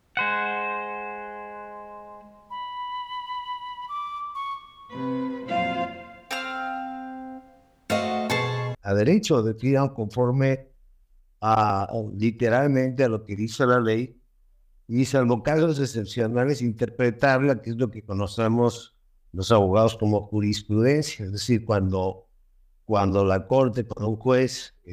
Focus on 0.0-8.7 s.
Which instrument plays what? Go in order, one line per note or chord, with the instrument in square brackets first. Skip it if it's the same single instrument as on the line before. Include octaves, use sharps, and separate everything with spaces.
[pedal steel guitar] G#3 C5 F#5
[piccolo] B5
D6
C#6
[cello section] C3 B4
F2 A#2 F#3 F4 C5 F5
[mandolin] C4 F5 F6
[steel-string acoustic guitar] A3 C5 D#5 [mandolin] F#4 F5
[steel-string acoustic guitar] B2 G#4 [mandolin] C5 A5 C#6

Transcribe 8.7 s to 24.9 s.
a derecho, decidan conforme a, literalmente a lo que dice la ley y salvo casos excepcionales interpretarla, que es lo que conocemos los abogados como jurisprudencia, es decir, cuando, cuando la corte, cuando un juez